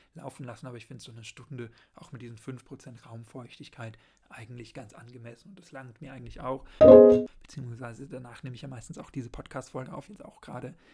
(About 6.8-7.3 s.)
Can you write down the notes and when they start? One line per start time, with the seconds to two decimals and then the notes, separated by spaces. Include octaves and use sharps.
6.81 D#5
6.84 B3
6.88 C5
6.91 G#4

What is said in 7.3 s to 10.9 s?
Beziehungsweise danach nehme ich ja meistens auch diese Podcast-Folge auf, jetzt auch gerade ein